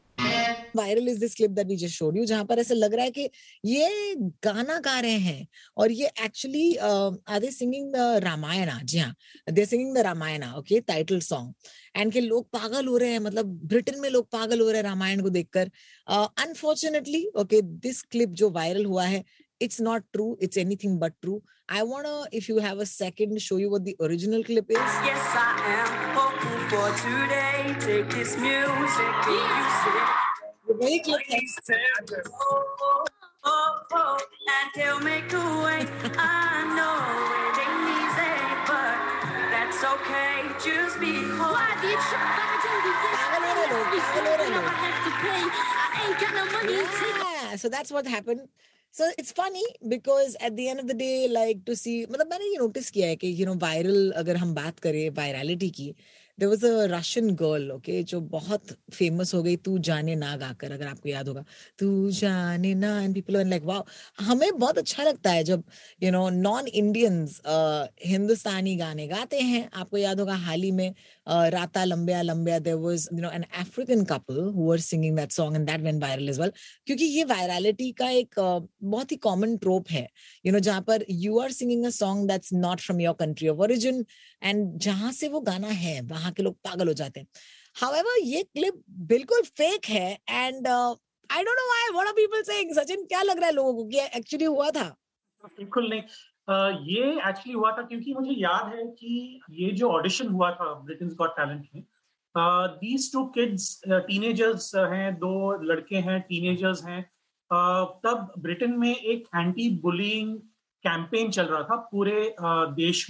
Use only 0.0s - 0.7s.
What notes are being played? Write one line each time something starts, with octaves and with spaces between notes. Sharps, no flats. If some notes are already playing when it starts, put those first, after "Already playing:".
B2
G#3
A#3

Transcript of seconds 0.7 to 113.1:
viral is this clip that we just showed you जहाँ पर ऐसे लग रहा है कि ये गाना गा रहे हैं और ये actually are they singing the Ramayana जी हाँ they singing the Ramayana okay title song and के लोग पागल हो रहे हैं मतलब ब्रिटेन में लोग पागल हो रहे हैं रामायण को देखकर। अनफॉर्चुनेटली ओके दिस क्लिप जो वायरल हुआ है it's not true. It's anything but true. I wanna, if you have a second, show you what the original clip is. Yes, I am hoping for today. Take this music, music. Very clear. Oh, oh, oh, oh, and they'll make a way. I know it ain't easy, but that's okay. Just be whole. Why the I have to pay. I ain't got no money. Yeah, so that's what happened. So it's funny because at the end of the day, like to see, मतलब मैंने ये notice किया है कि you know viral अगर हम बात करें virality की, there was a Russian girl okay जो बहुत फ़ेमस हो गई, तू जाने ना गाकर, अगर आपको याद होगा। तू जाने ना एंड पीपल लाइक वाओ। हमें बहुत अच्छा लगता है जब you know non Indians Hindustani गाने गाते हैं। आपको याद होगा हाल ही में Raataan Lambiyan Lambiyan there was you know an African couple who are singing that song and that went viral is well क्योंकि ये वायरलिटी का एक बहुत ही कॉमन ट्रोप है। यू नो जहाँ पर you are singing a song that's not from your country of origin and जहाँ से वो गाना है, वहाँ के लोग पागल हो जाते हैं। ये क्लिप बिल्कुल फेक है and I don't know why what are people saying Sachin क्या लग रहा है लोगों को कि एक्चुअली हुआ था? बिल्कुल नहीं। अ, ये एक्चुअली हुआ था क्योंकि मुझे याद है कि ये जो ऑडिशन हुआ था ब्रिटेन गॉट टैलेंट में दीज टू किड्स टीनेजर्स हैं दो लड़के हैं टीनेजर्स हैं अ, तब ब्रिटेन में एक एंटी बुलिंग कैंपेन चल रहा था पूरे अ, देश